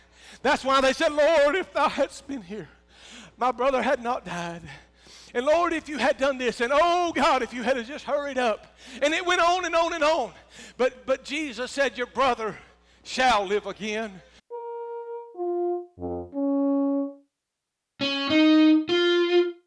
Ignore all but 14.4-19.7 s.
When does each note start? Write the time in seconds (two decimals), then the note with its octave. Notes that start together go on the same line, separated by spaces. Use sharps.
14.52 A#4
15.36 F4
15.98 F2
16.34 C#4
18.01 C#4
18.30 D#4
18.89 F4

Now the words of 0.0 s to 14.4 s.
That's why they said, Lord, if thou hadst been here, my brother had not died. And Lord, if you had done this, and oh God, if you had just hurried up. And it went on and on and on. But, but Jesus said, Your brother shall live again.